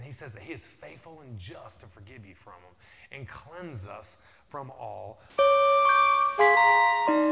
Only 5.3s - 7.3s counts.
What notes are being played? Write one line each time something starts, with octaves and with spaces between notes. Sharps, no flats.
C#5 D6
C#6 G6
G#4 F5 C6 B6
A#5
D#4 D5 C6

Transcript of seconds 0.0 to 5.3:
He says that He is faithful and just to forgive you from them and cleanse us from all